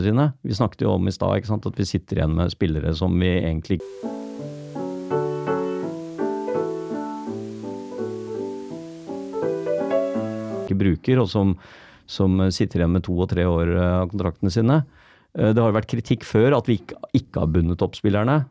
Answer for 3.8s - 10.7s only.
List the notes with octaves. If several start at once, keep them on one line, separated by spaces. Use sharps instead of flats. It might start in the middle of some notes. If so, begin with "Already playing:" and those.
Already playing: G4 B4
A3 C#4
D3
F#3 C#4
D3 F#4 A4
F#3 C#4 F#4 A4
E3
A3 D4 G4
B4
E3 F#4 A4
A3 D4
A2 G4
G3 B3 D4
B4
A2 F#4 A4
A4
G3 B3 D4 G4
E3
G3 C#4
A4
E3 G4 B4
B4 D5
G3 C#4
C#5 E5
A2
G3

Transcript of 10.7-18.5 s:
ikke bruker, og som, som sitter igjen med to og tre år av kontraktene sine. Eh, Det har jo vært kritikk før at vi ikke, ikke har bundet opp spillerne,